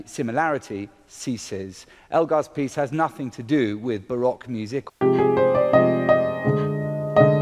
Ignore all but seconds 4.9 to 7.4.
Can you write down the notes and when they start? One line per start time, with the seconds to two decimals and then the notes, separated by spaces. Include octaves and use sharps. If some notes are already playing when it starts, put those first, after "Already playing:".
5.01 C3 F3 G#3 G4
5.19 G#4
5.37 C5
5.55 D5
5.73 C3 F3 G#3 D#5
6.09 D#5
6.44 D3 G#3
7.16 D3 G#3 D#5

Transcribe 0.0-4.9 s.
similarity ceases. Elgar's piece has nothing to do with Baroque music